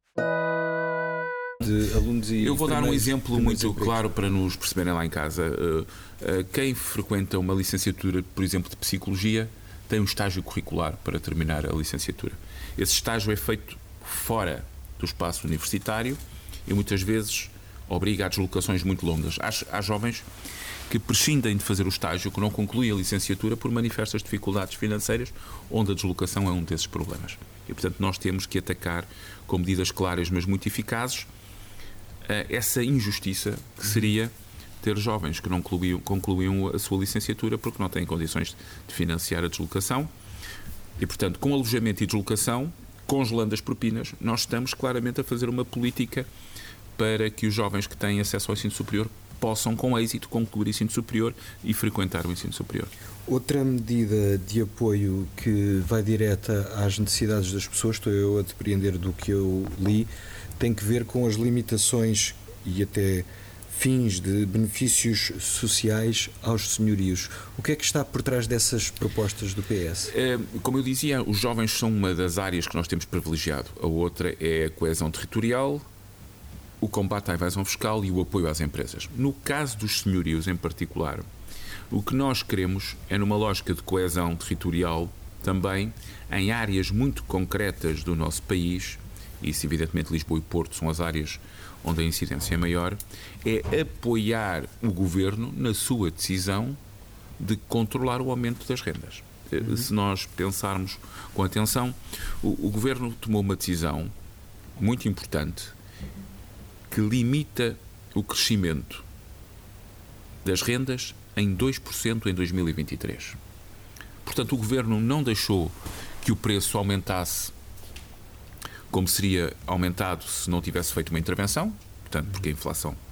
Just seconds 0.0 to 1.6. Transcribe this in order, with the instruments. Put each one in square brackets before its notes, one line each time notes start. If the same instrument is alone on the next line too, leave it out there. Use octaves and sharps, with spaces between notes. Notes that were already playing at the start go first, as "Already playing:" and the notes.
[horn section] E3 [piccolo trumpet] B4 [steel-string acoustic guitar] D#5 [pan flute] F#6